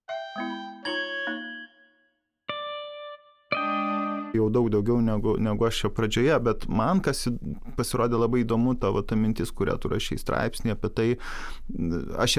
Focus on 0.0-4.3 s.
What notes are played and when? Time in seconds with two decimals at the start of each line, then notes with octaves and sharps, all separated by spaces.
0.09 E5 G5
0.36 G#3 B3 E4
0.50 B5
0.85 D#4 F4 C#5 A#5 G#6 F#7 G7
1.27 A#3 D#4
2.49 D5
3.52 G#3 D4 D5 D#5 G5 D#6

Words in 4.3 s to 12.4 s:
jau daug daugiau negu, negu aš čia pradžioje, bet man kas pasirodė labai įdomu tavo ta mintis, kurią tu rašai straipsnį apie tai, aš